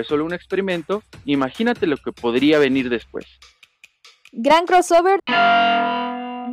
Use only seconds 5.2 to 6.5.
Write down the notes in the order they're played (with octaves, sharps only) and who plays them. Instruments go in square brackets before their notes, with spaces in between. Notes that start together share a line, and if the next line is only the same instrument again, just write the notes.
[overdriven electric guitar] B3 F5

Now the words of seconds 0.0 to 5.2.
solo un experimento, imagínate lo que podría venir después. Gran crossover